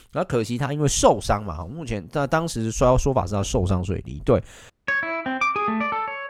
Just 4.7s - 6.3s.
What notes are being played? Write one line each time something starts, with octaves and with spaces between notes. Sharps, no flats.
C#5
E4
C4
D6
G#4
A3
D5
A4
C#5